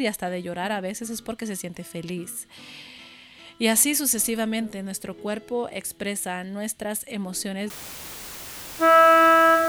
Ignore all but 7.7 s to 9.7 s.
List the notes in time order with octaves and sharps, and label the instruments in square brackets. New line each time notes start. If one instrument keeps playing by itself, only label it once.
[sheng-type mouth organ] E4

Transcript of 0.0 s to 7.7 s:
y hasta de llorar a veces es porque se siente feliz. Y así sucesivamente nuestro cuerpo expresa nuestras emociones